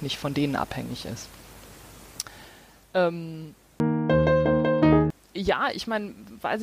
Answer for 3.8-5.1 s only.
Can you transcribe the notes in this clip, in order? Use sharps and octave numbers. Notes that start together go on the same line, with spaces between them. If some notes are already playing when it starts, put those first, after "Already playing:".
Already playing: D#3 A#3
D#2 C5
C5
D#3 A#3 C5
C5
D#2 D#4
G#4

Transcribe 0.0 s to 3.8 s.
nicht von denen abhängig ist. Ähm,